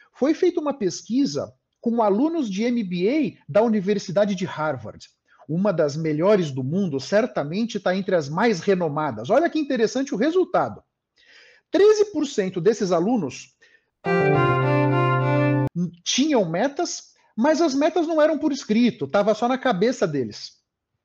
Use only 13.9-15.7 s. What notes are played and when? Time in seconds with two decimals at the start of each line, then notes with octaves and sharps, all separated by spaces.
14.05 F3 G4
14.20 D3
14.35 C3 F4
14.49 C3
14.63 D4
14.92 F4
15.22 D4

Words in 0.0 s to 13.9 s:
Foi feita uma pesquisa com alunos de MBA da Universidade de Harvard. Uma das melhores do mundo, certamente está entre as mais renomadas. Olha que interessante o resultado. 13% desses alunos